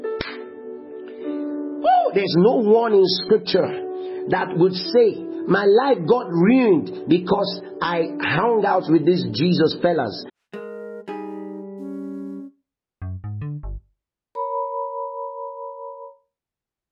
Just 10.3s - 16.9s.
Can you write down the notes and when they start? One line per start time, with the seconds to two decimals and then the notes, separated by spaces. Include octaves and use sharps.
10.54 G#3 A#4
11.08 G3 D#4 G#4
11.78 C#4
13.02 F#2
13.24 G#2
13.41 D3
13.63 G1
14.35 A#4 C#5 A#5 B5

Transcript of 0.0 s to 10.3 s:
There's no one in scripture that would say, my life got ruined because I hung out with these Jesus fellas,